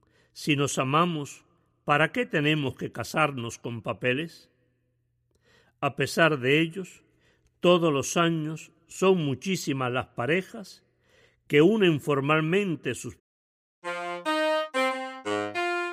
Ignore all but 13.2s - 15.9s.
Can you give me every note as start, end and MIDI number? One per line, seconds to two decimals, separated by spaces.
13.85 14.17 53
14.26 14.61 63
14.75 14.91 60
14.91 15.15 60
15.26 15.46 44
15.55 15.90 65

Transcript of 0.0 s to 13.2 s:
si nos amamos, ¿para qué tenemos que casarnos con papeles? A pesar de ellos, todos los años son muchísimas las parejas que unen formalmente sus